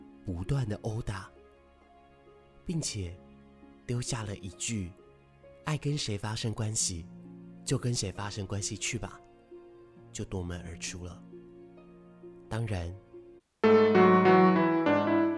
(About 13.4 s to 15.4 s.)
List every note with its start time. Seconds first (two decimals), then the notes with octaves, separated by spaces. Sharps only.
13.64 G#2 A3 A4
13.95 G#2 F#3 F#4
14.25 E3 F#3 F#4
14.56 E3 E4
14.86 G#2 D4
15.07 E4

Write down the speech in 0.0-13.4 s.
不断的殴打，并且丢下了一句：“爱跟谁发生关系，就跟谁发生关系去吧”，就夺门而出了。当然。